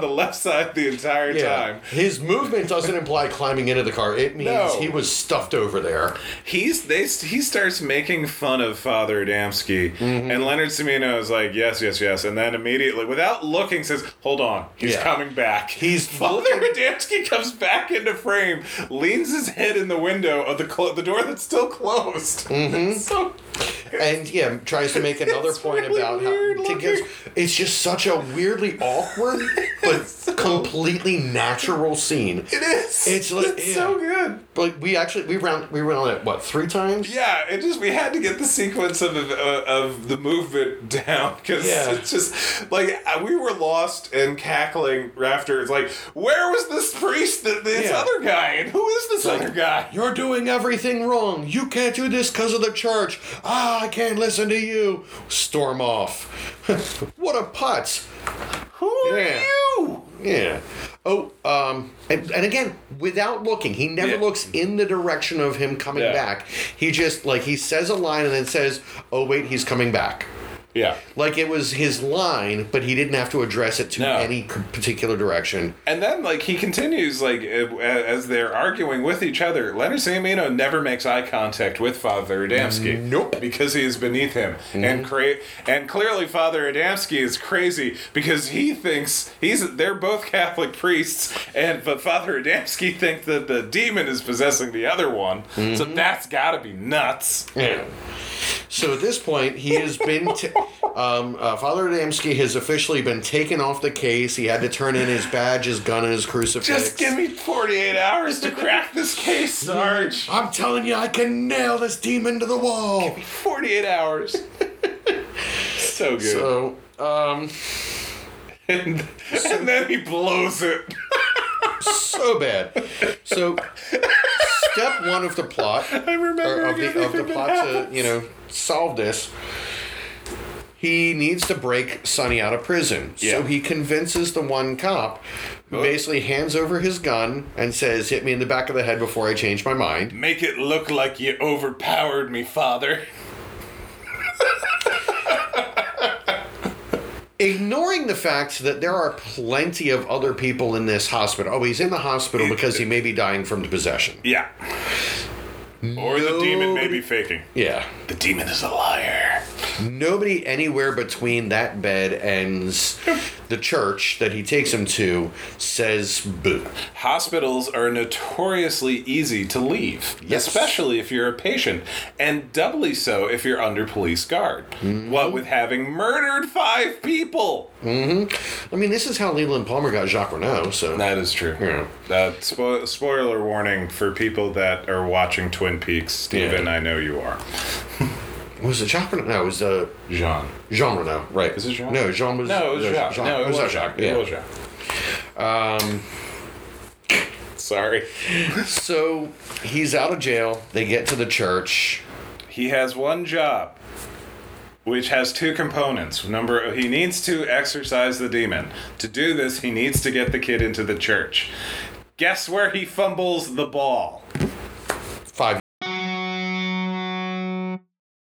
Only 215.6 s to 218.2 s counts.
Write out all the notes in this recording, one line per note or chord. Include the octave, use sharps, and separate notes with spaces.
F#3 F#4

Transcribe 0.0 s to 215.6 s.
the left side the entire Yeah. time. His movement doesn't imply climbing into the car. It means No. he was stuffed over there. He's they he starts making fun of Father Adamski, Mm-hmm. and Leonard Cimino is like, yes, yes, yes, and then immediately, without looking, says, "Hold on, he's Yeah. coming back." He's Father Adamski comes back into frame, leans his head in the window of the clo- the door that's still closed. Mm-hmm. so and yeah, tries to make another It's point really about how to get, it's just such a weirdly awkward but completely natural scene. it is. It's like- it's yeah. so good. But we actually we round we went on it what three times? Yeah, it just we had to get the sequence of uh, of the movement down because Yeah. it's just like uh, we were lost and cackling after. It's like, where was this priest, th- this Yeah. other guy, and who is this other guy? You're doing everything wrong. You can't do this because of the church. Ah, I can't listen to you. Storm off. what a putz. Who are Yeah. you? Yeah. Oh, um, and, and again, without looking, he never Yeah. looks in the direction of him coming Yeah. back. He just like he says a line and then says, "Oh wait, he's coming back." Yeah. Like it was his line, but he didn't have to address it to No. any particular direction. And then, like, he continues, like, as they're arguing with each other. Leonard Cimino never makes eye contact with Father Adamski. Nope. Because he is beneath him. And mm-hmm. cra- and clearly, Father Adamski is crazy because he thinks he's. They're both Catholic priests, and but Father Adamski thinks that the demon is possessing the other one. So mm-hmm. that's gotta be nuts. Yeah. So at this point, he has been. T- um, uh, Father Adamski has officially been taken off the case. He had to turn in his badge, his gun, and his crucifix. Just give me 48 hours to crack this case, Sarge. I'm telling you, I can nail this demon to the wall. 48 hours. so good. So, um, and, and then he blows it. so bad. So, step one of the plot, I remember of the of the plot to you know solve this. He needs to break Sonny out of prison. Yeah. So he convinces the one cop who oh. basically hands over his gun and says, Hit me in the back of the head before I change my mind. Make it look like you overpowered me, father. Ignoring the fact that there are plenty of other people in this hospital. Oh, he's in the hospital because he may be dying from the possession. Yeah. Or the demon may be faking. Yeah. The demon is a liar. Nobody anywhere between that bed and the church that he takes him to says boo. Hospitals are notoriously easy to leave, Yes. especially if you're a patient, and doubly so if you're under police guard. What with having murdered five people? I mean, this is how Leland Palmer got Jacques Renault, so. That is true. Yeah. Uh, spo- spoiler warning for people that are watching Twin Peaks. Steven, Yeah. I know you are. Was it Jacques Renault? No, it was uh, Jean. Jean Renault, right. Is it Jean? No, Jean was. No, it was uh, Jacques. No, it was not Jacques. Yeah. It was Jacques. Um. Sorry. So he's out of jail. They get to the church. He has one job, which has two components. Number, he needs to exorcise the demon. To do this, he needs to get the kid into the church. Guess where he fumbles the ball? Five